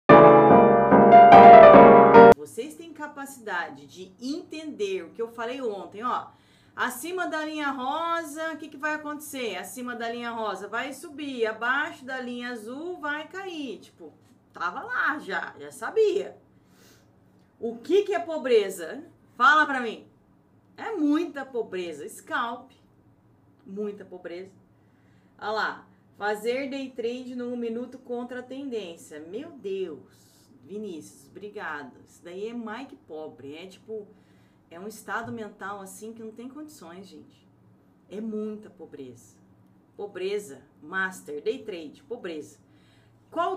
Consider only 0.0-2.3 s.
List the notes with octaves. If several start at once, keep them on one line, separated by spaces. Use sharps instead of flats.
D2 C#3 E3 A3 D5
C#2 C#3 G3 A#3
C#2 C#3 G3 A#3
F5
C#2 C#3 G3 A#3 G5
F5
E5
D5
C#2 C#3 G3 A#3 C#5
C#3 G3 A#3 A#4